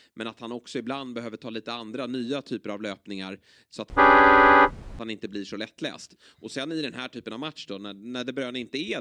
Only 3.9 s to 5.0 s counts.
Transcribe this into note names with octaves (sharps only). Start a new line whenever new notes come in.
C#4 D4 G4 G#4 B4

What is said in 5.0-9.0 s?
han inte blir så lättläst. Och sen i den här typen av match då, när, när De Bruyne inte är